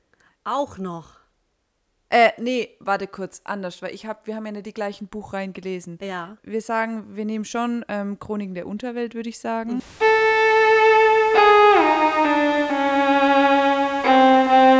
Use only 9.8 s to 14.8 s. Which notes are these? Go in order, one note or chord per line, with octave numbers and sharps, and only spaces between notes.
A4
G#4
D#4
D4
C#4
C4
C4